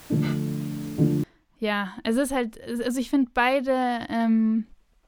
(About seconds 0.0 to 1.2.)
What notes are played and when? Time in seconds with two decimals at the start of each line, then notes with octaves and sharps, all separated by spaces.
0.10 D3 F3 A3 D4
0.98 D3 F3 A3 D4